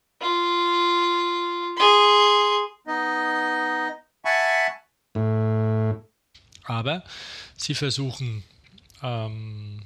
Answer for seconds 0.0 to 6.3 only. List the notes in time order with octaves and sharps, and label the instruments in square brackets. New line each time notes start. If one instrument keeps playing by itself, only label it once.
[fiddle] F4
G#4 C6
[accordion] B3 D#4 D#5
E5 F#5 G#5 A5 B5 C#6
[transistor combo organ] A2